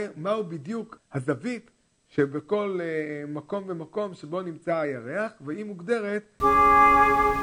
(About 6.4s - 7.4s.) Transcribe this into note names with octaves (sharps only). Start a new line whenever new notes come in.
C#4 G#4 D6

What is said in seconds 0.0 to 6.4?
מהו בדיוק הזווית שבכל uh, מקום ומקום שבו נמצא הירח, והיא מוגדרת